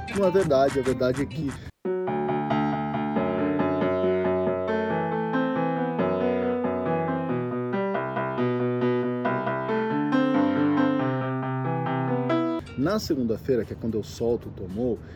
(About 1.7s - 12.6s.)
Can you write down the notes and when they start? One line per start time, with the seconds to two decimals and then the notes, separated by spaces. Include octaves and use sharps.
1.85 F#3
2.07 D2
2.28 D2
2.50 D2
2.72 D2
2.94 D2
3.16 F#2
3.38 D3
3.59 F#2
3.81 F#2
4.03 F#3
4.24 F#2
4.46 F#2
4.68 A3
4.90 E3
5.11 A3
5.33 C4
5.55 E3
5.76 B3
5.99 F#2
6.20 B3
6.42 B3
6.64 F#2
6.85 E3
7.08 C4
7.29 B2
7.51 B2
7.73 G3
7.94 C2
8.16 C2
8.38 B2
8.60 B2
8.81 B2
9.03 B2
9.25 C2
9.46 C2
9.68 A3
9.90 D3
10.12 C4
10.34 G2
10.56 D3
10.77 C4
10.99 C3
11.21 C3
11.42 C3
11.64 E3
11.86 C3
12.08 B3
12.29 E4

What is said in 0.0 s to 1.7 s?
não é verdade. A verdade é que